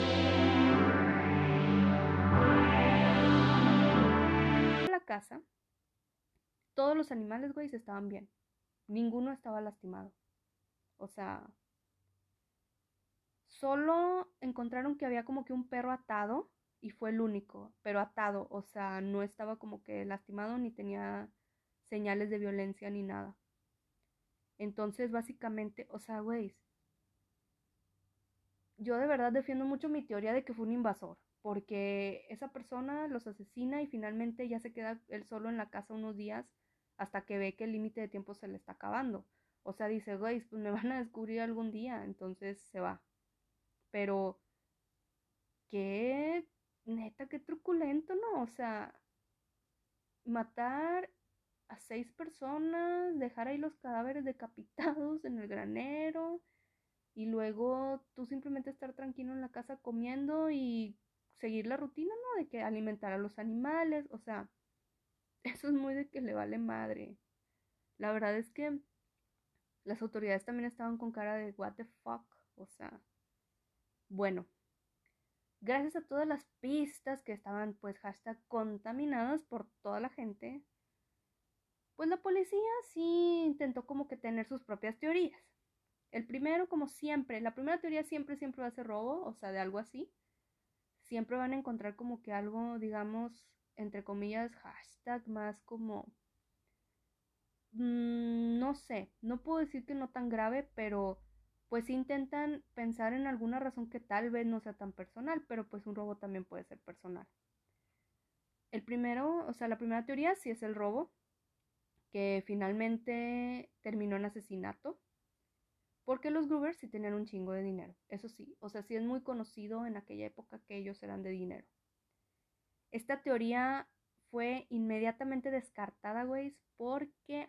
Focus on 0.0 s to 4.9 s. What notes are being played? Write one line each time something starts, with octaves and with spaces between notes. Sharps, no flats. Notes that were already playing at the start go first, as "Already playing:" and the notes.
Already playing: F#2 F#3 C4 E4
F#2 D3 G3
E2 C3 E3 G3 D4
D3 A3 E4